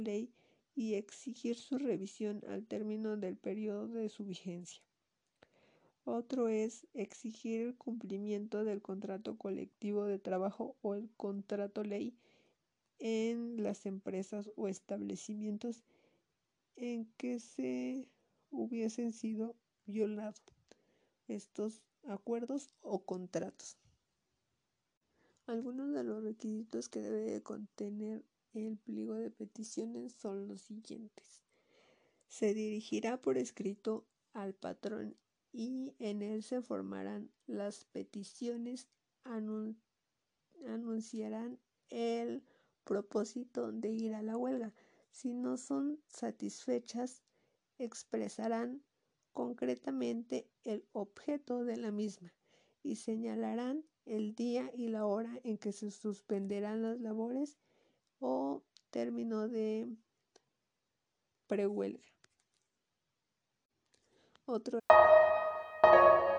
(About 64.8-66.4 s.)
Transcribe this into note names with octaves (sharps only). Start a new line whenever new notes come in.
D#5
D#5
C#5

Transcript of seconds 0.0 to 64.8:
ley y exigir su revisión al término del periodo de su vigencia. Otro es exigir el cumplimiento del contrato colectivo de trabajo o el contrato ley en las empresas o establecimientos en que se hubiesen sido violados estos acuerdos o contratos. Algunos de los requisitos que debe contener el pliego de peticiones son los siguientes. Se dirigirá por escrito al patrón y en él se formarán las peticiones, anunciarán el propósito de ir a la huelga. Si no son satisfechas, expresarán concretamente el objeto de la misma y señalarán el día y la hora en que se suspenderán las labores o término de prehuelga. Otro